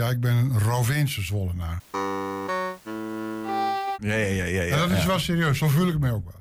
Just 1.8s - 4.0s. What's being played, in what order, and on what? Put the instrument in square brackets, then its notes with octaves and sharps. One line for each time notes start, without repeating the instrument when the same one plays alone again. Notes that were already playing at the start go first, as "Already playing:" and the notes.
[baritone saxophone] G2
F#3
A2
[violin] G4